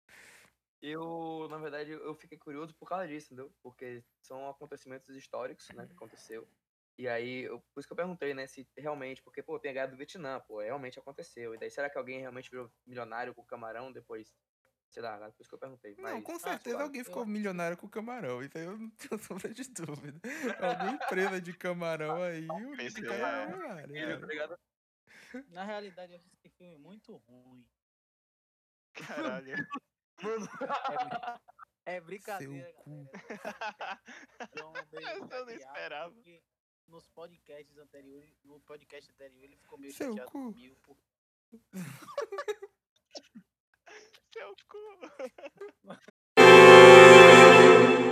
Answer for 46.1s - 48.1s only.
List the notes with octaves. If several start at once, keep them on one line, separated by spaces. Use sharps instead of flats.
B2 F3 C4 G4 A4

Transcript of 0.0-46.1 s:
eu, na verdade, eu fiquei curioso por causa disso, entendeu? Porque são acontecimentos históricos, né, que aconteceu. E aí, eu, por isso que eu perguntei, né, se realmente, porque, pô, tem a guerra do Vietnã, pô, realmente aconteceu. E daí, será que alguém realmente virou milionário com o camarão depois? Sei lá, por isso que eu perguntei. Mas, não, com ah, certeza ah, alguém ficou milionário com o camarão. Isso aí eu não tenho sombra de dúvida. Alguma empresa de camarão aí, o de camarão é milionário. Na realidade, eu acho esse filme muito ruim. Caralho. É, é brincadeira, Seu galera. Então, eu não esperava. Nos podcasts anteriores, no podcast anterior, ele ficou meio Seu chateado cu. comigo. Por... Seu cu.